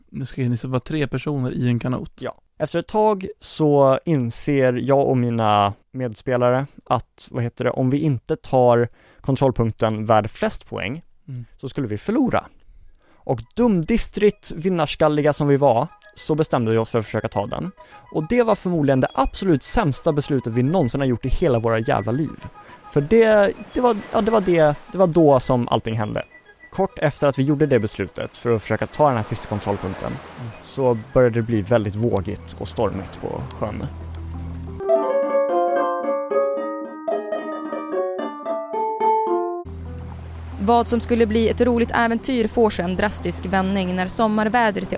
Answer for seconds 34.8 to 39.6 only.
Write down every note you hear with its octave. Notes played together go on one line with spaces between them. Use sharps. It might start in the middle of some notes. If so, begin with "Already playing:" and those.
Already playing: G4
E5
D4
C5
C#5
D4
C#5
F4 C5
C#5
D4 C5
D4 C#5
G#4 C#5
D#4
D#4
E5
G#4 D#5
D#5
D#4
D5
D#4
D5
F#4 C#5
D4 D5
D4 E5
A4
A4
F4